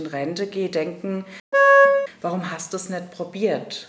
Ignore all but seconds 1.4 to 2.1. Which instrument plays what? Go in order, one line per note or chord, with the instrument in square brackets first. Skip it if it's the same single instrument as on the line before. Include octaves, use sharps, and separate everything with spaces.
[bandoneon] C#5